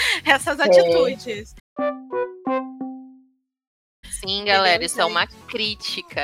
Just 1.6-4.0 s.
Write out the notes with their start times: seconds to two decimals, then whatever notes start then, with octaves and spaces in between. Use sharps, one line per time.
1.78 C4 D5
2.12 F#4 B4
2.47 C4 C5
2.81 C4